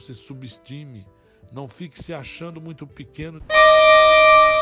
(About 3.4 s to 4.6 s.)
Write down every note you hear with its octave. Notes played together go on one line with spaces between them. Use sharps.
D#5 D6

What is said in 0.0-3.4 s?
se subestime, não fique se achando muito pequeno